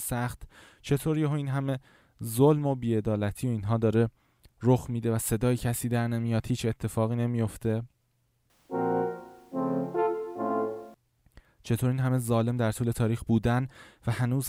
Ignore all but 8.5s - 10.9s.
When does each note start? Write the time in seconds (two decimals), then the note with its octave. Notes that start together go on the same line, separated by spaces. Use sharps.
8.72 A#2 F3 C4 F#4 A#4
9.53 C#3 F3 A3 C4
9.94 F4 A4
10.35 A2 A3 C4 C#4 F4